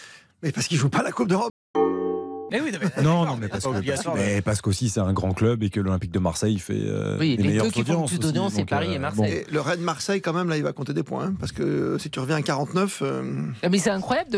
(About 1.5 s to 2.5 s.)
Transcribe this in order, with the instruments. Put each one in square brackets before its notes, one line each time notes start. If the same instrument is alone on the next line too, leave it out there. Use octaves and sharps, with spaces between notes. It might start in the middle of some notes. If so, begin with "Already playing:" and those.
[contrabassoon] F#2 [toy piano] E4 A4 C#6 [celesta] G5